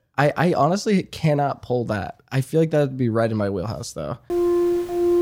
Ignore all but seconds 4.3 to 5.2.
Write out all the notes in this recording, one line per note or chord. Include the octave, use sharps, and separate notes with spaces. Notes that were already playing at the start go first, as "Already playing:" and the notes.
Already playing: F4
F4